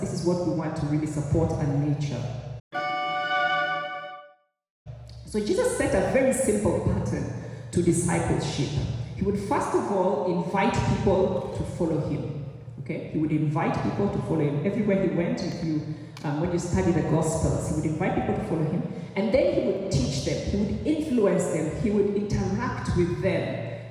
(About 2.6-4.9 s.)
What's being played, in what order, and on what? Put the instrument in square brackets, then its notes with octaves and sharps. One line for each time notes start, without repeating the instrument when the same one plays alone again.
[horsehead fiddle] D5 F#5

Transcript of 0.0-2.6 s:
This is what we want to really support and nature.